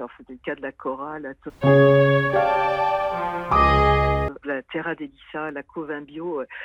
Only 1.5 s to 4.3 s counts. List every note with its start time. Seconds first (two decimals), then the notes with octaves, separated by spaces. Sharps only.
1.63 C#3 G#4 C#5
2.33 G4 D5 F5 G5 A5
3.15 F3
3.51 C#2 G#4 D#5 G#5 D6 D#6